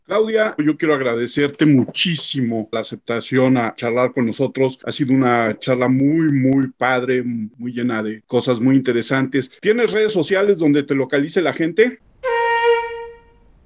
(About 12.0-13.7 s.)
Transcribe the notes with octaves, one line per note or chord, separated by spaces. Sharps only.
C5
A#4